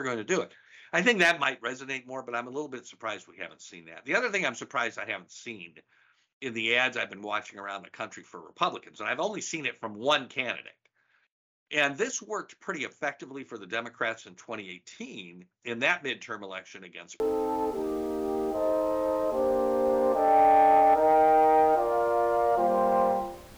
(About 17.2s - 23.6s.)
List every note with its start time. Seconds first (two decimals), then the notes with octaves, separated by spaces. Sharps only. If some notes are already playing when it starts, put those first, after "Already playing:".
Already playing: C4 D#4 A4
17.71 A#3 D#4 G4
18.51 D#4 A4 C5 D#5
19.32 A#3 D4 G4 C5
20.14 D4 A4 D#5 G5
20.94 D#4 A#4 D#5 G5
21.75 F4 A#4 D5 F5
22.57 G3 A#3 F4 C5 G5